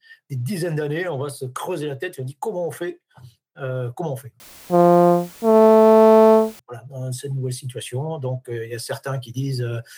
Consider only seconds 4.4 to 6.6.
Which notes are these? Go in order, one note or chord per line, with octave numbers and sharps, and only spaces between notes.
F3
A3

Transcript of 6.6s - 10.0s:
Voilà, dans cette nouvelle situation. Donc, il y a certains qui disent